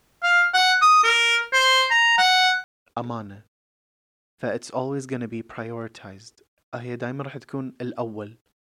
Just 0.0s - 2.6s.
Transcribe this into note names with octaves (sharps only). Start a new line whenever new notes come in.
F5
F#5
D#6
A#4
C5
A#5
F#5